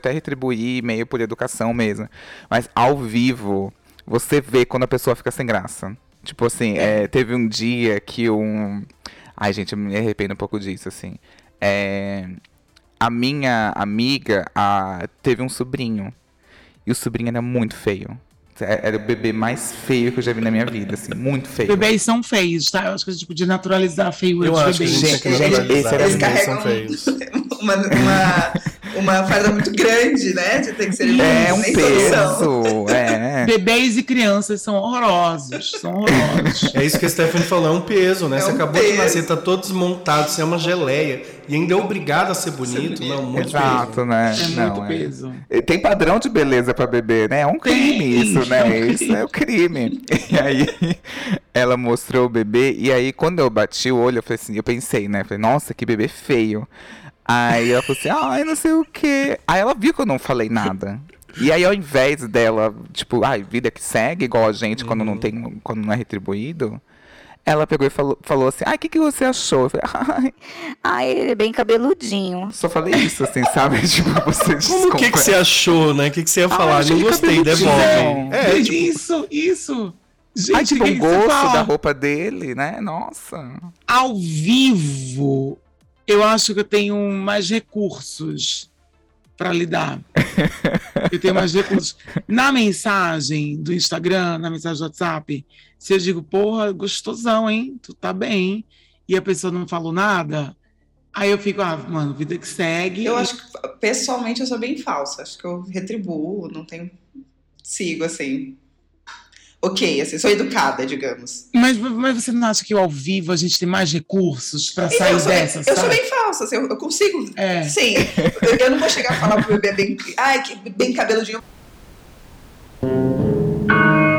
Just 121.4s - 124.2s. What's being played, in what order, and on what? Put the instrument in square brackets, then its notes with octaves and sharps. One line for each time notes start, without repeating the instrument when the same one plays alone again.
[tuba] F#1 [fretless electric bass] C3
[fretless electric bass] E1 A1 D3 [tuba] G#3
[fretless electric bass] A2 [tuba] D#3 [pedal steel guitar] D#4 C#6 F#6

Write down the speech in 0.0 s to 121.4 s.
até retribuir meio por educação mesmo. Mas ao vivo, você vê quando a pessoa fica sem graça. Tipo assim, é, teve um dia que um. Ai, gente, eu me arrependo um pouco disso, assim. É, a minha amiga a, teve um sobrinho. E o sobrinho era muito feio. É- Era o bebê mais feio que eu já vi na minha vida, assim, muito feio. Bebês são feios, tá? Eu acho que a gente podia naturalizar a feiura Eu dos acho que a bebês. gente Gente, naturalizar, esse era os Eles bebês carregam são feios. Uma, uma, uma farda muito grande, né? De ter que ser É um nem solução. peso, é. Bebês e crianças são horrorosos, são horrorosos. É isso que a Stephanie falou, é um peso, né? É você um acabou de peso. nascer, tá todo desmontado, você é uma geleia. E ainda é obrigado a ser bonito. bonito. Não, muito Exato, peso. né? É Não, muito peso. Tem padrão de beleza pra bebê, né? É um crime Tem, isso, né? é um crime. Isso é o crime. E aí, ela mostrou o bebê, e aí, quando eu bati o olho, eu falei assim, eu pensei, né? Falei, nossa, que bebê feio. Aí ela falou assim, ai, não sei o quê. Aí ela viu que eu não falei nada. E aí, ao invés dela, tipo, ai, vida que segue, igual a gente, quando não tem, quando não é retribuído, ela pegou e falou, falou assim, ai, o que, que você achou? Eu falei, ai, Ai, ele é bem cabeludinho. só falei isso, assim, sabe? Tipo, você Como que, que você achou, né? O que, que você ia falar? achei Não gostei, devolve. É, Gente, tipo, isso, isso. Gente, Ai, tipo, um você gosto da roupa dele, né? Nossa. Ao vivo, eu acho que eu tenho mais recursos para lidar. Eu tenho mais recursos. Na mensagem do Instagram, na mensagem do WhatsApp, se eu digo, porra, gostosão, hein? Tu tá bem. E a pessoa não falou nada, aí eu fico, ah, mano, vida que segue. Eu acho que, pessoalmente, eu sou bem falsa. Acho que eu retribuo, não tenho. Sigo assim. Ok, assim, sou educada, digamos. Mas, mas você não acha que ao vivo a gente tem mais recursos para Então, sair eu sou, dessa, eu sabe? sou bem falsa, assim, eu, eu consigo. É. Sim, eu, eu não vou chegar a falar pro bebê bem, ai, que bem cabeludinho, eu